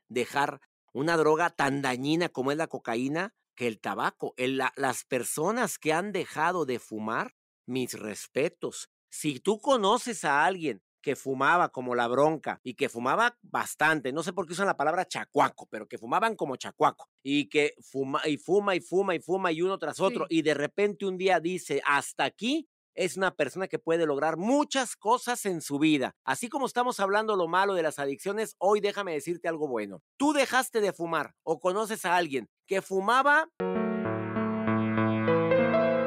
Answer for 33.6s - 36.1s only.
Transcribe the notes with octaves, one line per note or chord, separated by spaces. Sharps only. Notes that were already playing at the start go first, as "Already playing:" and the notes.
Already playing: F#3 A#4
A3
A2
A3
A2
A2
E3 B4
C5
A#3
E5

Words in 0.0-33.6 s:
dejar una droga tan dañina como es la cocaína que el tabaco. las personas que han dejado de fumar, mis respetos. Si tú conoces a alguien que fumaba como la bronca y que fumaba bastante, no sé por qué usan la palabra chacuaco, pero que fumaban como chacuaco y que fuma y fuma y fuma y fuma y uno tras otro y de repente un día dice, hasta aquí, es una persona que puede lograr muchas cosas en su vida. Así como estamos hablando lo malo de las adicciones, hoy déjame decirte algo bueno. Tú dejaste de fumar o conoces a alguien que fumaba